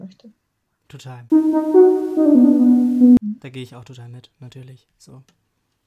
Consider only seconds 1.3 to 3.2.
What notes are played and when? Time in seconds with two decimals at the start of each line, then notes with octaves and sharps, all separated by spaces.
1.32 D#4
1.53 D#4
1.74 F#4
2.17 D#4
2.25 D4
2.35 B3
2.44 D4
2.59 B3
3.01 B3